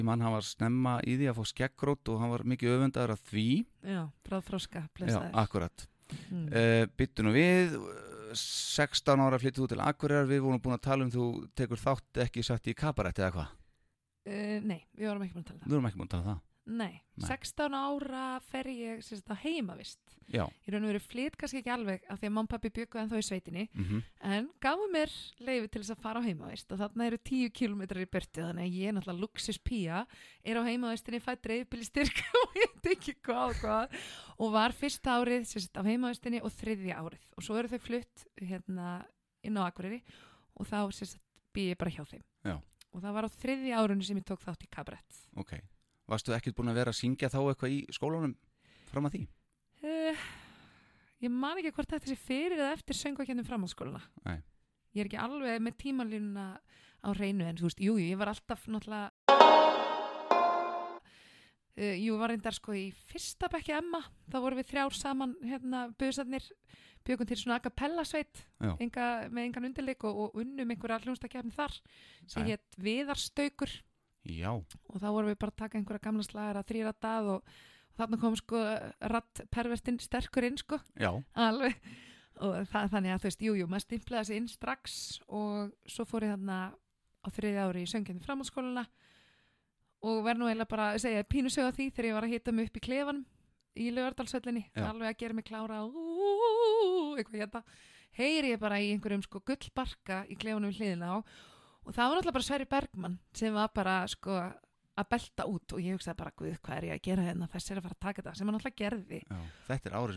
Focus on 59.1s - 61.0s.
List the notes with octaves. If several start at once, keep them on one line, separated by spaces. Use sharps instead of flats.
C#4
D#4
F4